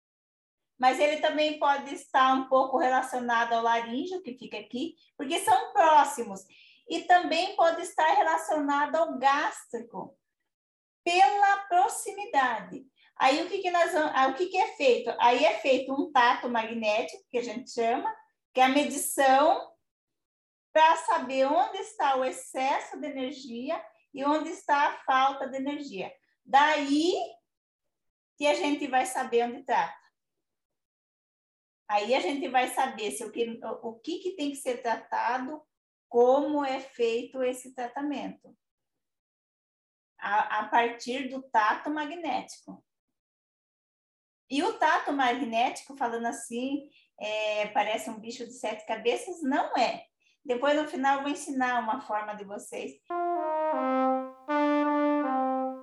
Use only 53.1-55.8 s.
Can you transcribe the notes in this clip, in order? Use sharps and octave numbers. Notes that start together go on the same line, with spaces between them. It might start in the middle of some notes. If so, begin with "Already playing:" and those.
Already playing: F4
D#4
C4
D4
D4
C4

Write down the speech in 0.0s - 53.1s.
mas ele também pode estar um pouco relacionado ao laríngeo, que fica aqui, porque são próximos. E também pode estar relacionado ao gástrico, pela proximidade. Aí o que, que nós o que, que é feito? Aí é feito um tato magnético, que a gente chama, que é a medição para saber onde está o excesso de energia e onde está a falta de energia. Daí que a gente vai saber onde está. Aí a gente vai saber se o que, o que, que tem que ser tratado, como é feito esse tratamento. A, a partir do tato magnético. E o tato magnético, falando assim, é, parece um bicho de sete cabeças, não é. Depois, no final, eu vou ensinar uma forma de vocês.